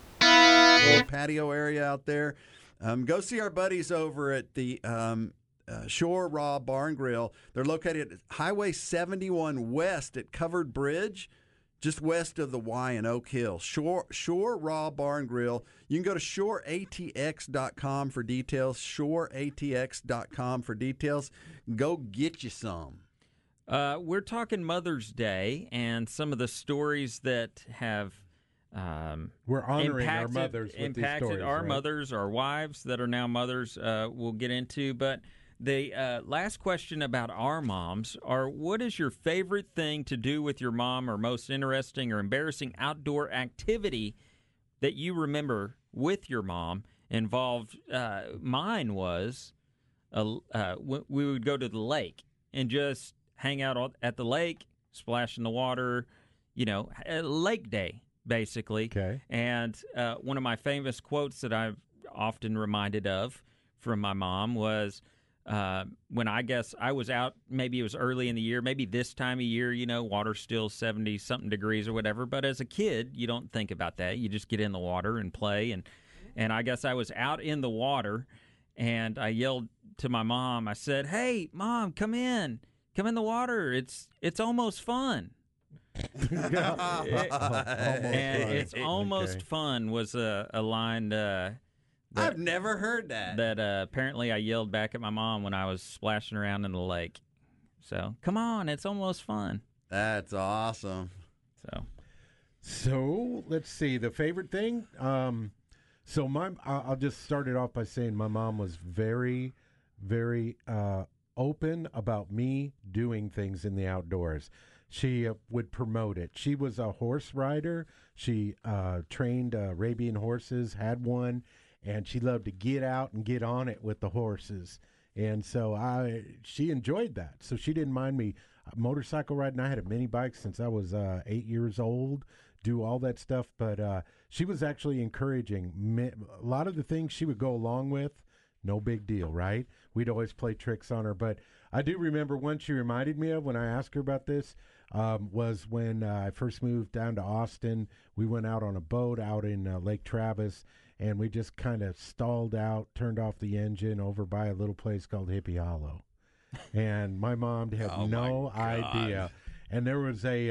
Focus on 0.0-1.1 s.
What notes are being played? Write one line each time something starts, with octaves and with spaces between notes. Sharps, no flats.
B3 E4 F5
A#2 D3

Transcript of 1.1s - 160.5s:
patio area out there. Um, go see our buddies over at the um, uh, Shore Raw Bar and Grill. They're located at Highway 71 West at Covered Bridge just west of the Y in Oak Hill. Shore, Shore Raw Bar and Grill. You can go to shoreatx.com for details. Shoreatx.com for details. Go get you some. Uh, we're talking Mother's Day and some of the stories that have um, We're honoring our impacted, mothers with these impacted stories, our right? mothers, our wives that are now mothers. Uh, we'll get into, but the uh, last question about our moms are: What is your favorite thing to do with your mom, or most interesting or embarrassing outdoor activity that you remember with your mom involved. Uh, mine was a, uh, we would go to the lake and just hang out at the lake, splash in the water. You know, a lake day basically. Okay. And uh, one of my famous quotes that I've often reminded of from my mom was uh, when I guess I was out, maybe it was early in the year, maybe this time of year, you know, water's still 70 something degrees or whatever. But as a kid, you don't think about that. You just get in the water and play. And, and I guess I was out in the water and I yelled to my mom, I said, Hey, mom, come in. Come in the water. It's it's almost fun. and fun. it's almost Okay. fun was a, a line uh, I've never heard that. that uh, apparently I yelled back at my mom when I was splashing around in the lake. So come on, it's almost fun. That's awesome. So So let's see the favorite thing. Um, so my, I- I'll just start it off by saying my mom was very, very uh, open about me doing things in the outdoors. She uh, would promote it. She was a horse rider. She uh, trained uh, Arabian horses, had one, and she loved to get out and get on it with the horses. And so I, she enjoyed that. So she didn't mind me motorcycle riding. I had a mini bike since I was uh, eight years old. Do all that stuff, but uh, she was actually encouraging me, a lot of the things she would go along with. No big deal, right? We'd always play tricks on her. But I do remember one she reminded me of when I asked her about this um, was when uh, I first moved down to Austin. We went out on a boat out in uh, Lake Travis, and we just kind of stalled out, turned off the engine over by a little place called Hippie Hollow. And my mom had Oh, no idea. And there was a